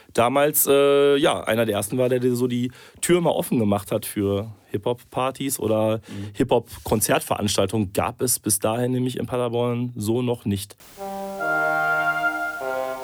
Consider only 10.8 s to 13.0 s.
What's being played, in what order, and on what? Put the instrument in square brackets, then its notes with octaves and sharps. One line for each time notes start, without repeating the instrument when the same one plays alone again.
[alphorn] G3
[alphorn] D#3 [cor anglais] F5
[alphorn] C3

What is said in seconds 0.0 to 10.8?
damals äh, ja, einer der ersten war, der so die Tür mal offen gemacht hat für Hip-Hop-Partys oder mhm. Hip-Hop-Konzertveranstaltungen gab es bis dahin nämlich in Paderborn so noch nicht.